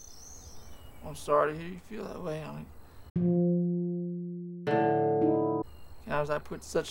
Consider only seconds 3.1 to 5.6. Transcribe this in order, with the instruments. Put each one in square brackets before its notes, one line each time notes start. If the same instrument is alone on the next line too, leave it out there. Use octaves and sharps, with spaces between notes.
[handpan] F3
[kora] A2 D3
[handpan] D#4 E4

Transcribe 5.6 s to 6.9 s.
As I put such